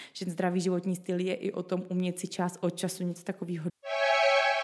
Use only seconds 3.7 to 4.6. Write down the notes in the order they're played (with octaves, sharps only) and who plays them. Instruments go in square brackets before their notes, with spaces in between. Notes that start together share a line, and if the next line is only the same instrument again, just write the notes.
[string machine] C#5 E5 G5 G#5 C#6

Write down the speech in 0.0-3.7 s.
Že zdravý životní styl je i o tom umět si čas od času něco takového